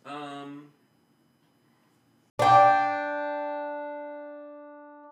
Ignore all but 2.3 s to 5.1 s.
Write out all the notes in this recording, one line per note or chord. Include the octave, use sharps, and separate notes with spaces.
D4 G5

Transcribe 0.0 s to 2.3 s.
Um,